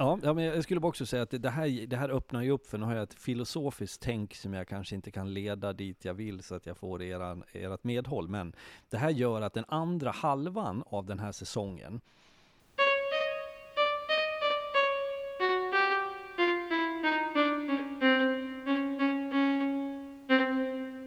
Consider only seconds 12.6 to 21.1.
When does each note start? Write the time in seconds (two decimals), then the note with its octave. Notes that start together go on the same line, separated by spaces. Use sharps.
12.78 C#5
13.11 D#5
13.77 D5
14.09 D#5
14.42 D5
14.74 C#5
15.40 F#4
15.72 G4
16.38 F4
16.71 E4
17.03 D#4
17.36 D4
17.68 C#4
18.01 C4
18.66 C#4
18.99 C#4
19.32 C#4
20.30 C4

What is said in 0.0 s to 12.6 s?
Ja, ja, men jag skulle bara också säga att det- här, det här öppnar ju upp för, nu har jag ett filosofiskt tänk som jag kanske inte kan leda dit jag vill så att jag får ert medhåll. Men det här gör att den andra halvan av den här säsongen